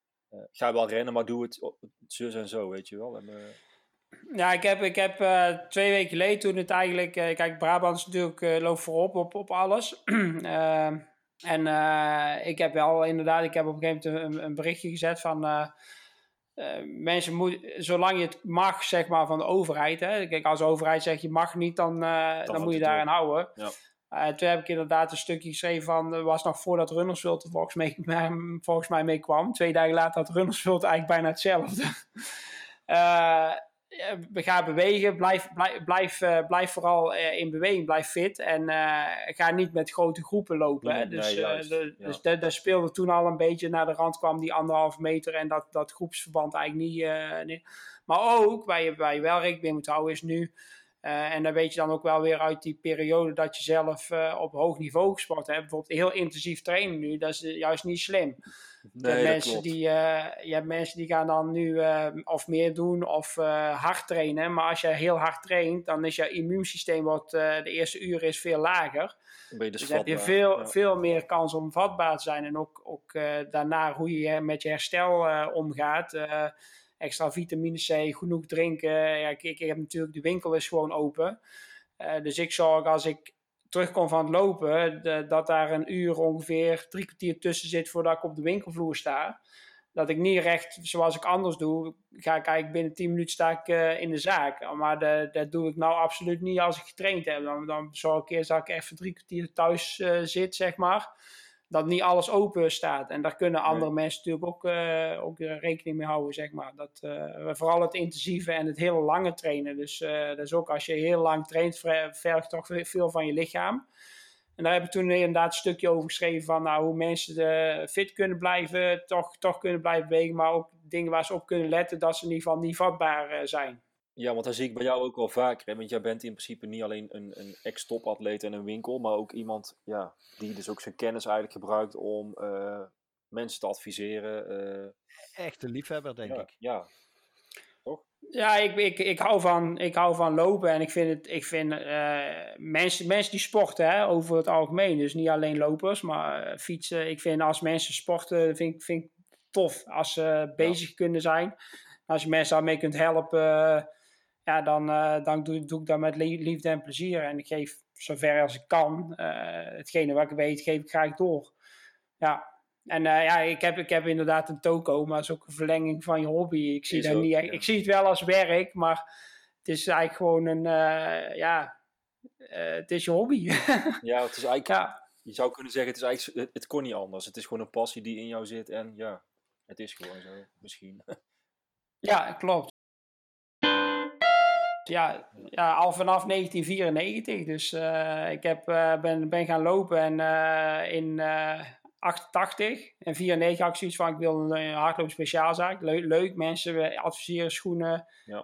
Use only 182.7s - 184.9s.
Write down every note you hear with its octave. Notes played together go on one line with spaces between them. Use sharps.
D4 B4 C5
E5 F5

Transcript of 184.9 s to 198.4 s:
Ja, ja, al vanaf 1994. Dus uh, ik heb, uh, ben, ben gaan lopen en uh, in 88 en 94 had ik zoiets van ik wil een hardloop speciaalzaak. Leuk, leuk, mensen adviseren schoenen, ja.